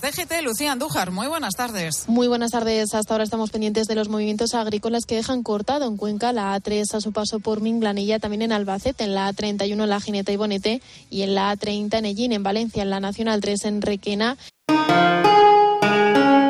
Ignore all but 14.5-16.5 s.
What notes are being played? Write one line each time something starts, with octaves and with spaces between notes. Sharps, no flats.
D#4
F3
G#4
G#3
C#4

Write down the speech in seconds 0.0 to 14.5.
DGT, Lucía Andújar, muy buenas tardes. Muy buenas tardes. Hasta ahora estamos pendientes de los movimientos agrícolas que dejan cortado en Cuenca la A3 a su paso por Minglanilla, también en Albacete, en la A31 en la Jineta y Bonete y en la A30 en Ellín, en Valencia, en la Nacional 3 en Requena